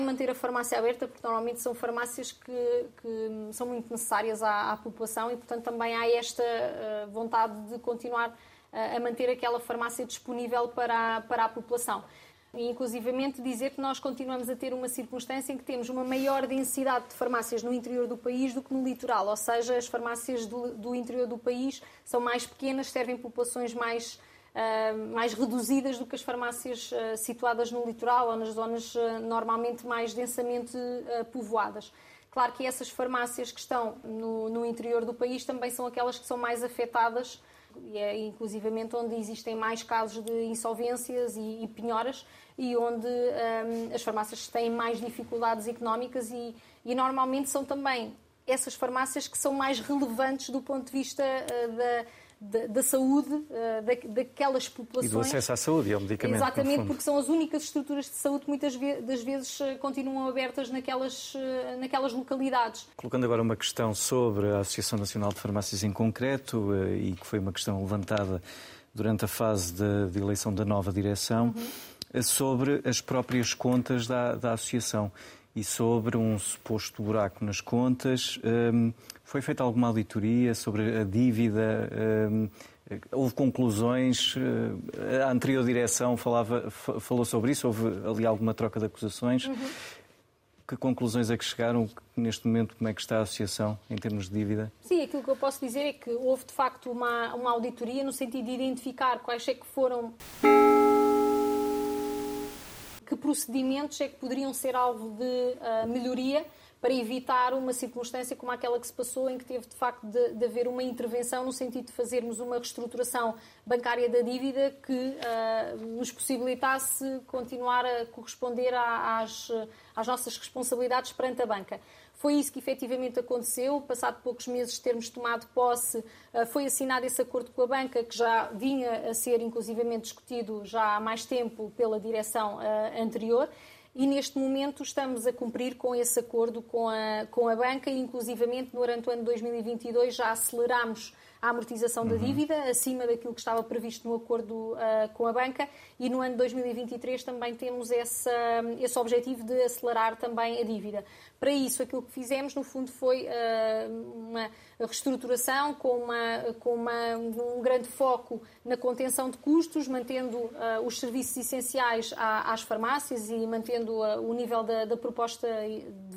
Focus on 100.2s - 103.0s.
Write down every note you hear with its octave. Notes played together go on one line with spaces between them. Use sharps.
B3 D4 G#4 G#5 E6 C7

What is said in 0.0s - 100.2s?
manter a farmácia aberta, porque normalmente são farmácias que, que são muito necessárias à, à, população e, portanto, também há esta eh, vontade de continuar a manter aquela farmácia disponível para a, para a população. Inclusivamente, dizer que nós continuamos a ter uma circunstância em que temos uma maior densidade de farmácias no interior do país do que no litoral, ou seja, as farmácias do, do interior do país são mais pequenas, servem populações mais, uh, mais reduzidas do que as farmácias uh, situadas no litoral ou nas zonas uh, normalmente mais densamente povoadas. Claro que essas farmácias que estão no, no interior do país também são aquelas que são mais afetadas e é inclusivamente onde existem mais casos de insolvências e, e penhoras e onde um, as farmácias têm mais dificuldades económicas e, e, normalmente são também essas farmácias que são mais relevantes do ponto de vista uh, da da, da saúde uh, da, daquelas populações. E do acesso à saúde e ao medicamento. Exatamente, porque são as únicas estruturas de saúde que muitas das vezes uh, continuam abertas naquelas, uh, naquelas localidades. Colocando agora uma questão sobre a Associação Nacional de Farmácias em concreto, e que foi uma questão levantada durante a fase de, de eleição da nova direção, uhum. sobre as próprias contas da, da associação e sobre um suposto buraco nas contas. Um, foi feita alguma auditoria sobre a dívida? Um, houve conclusões? A anterior direção falava, falou sobre isso? Houve ali alguma troca de acusações? Uhum. Que conclusões é que chegaram neste momento? Como é que está a associação em termos de dívida? Sim, aquilo que eu posso dizer é que houve de facto uma, uma auditoria no sentido de identificar quais é que foram,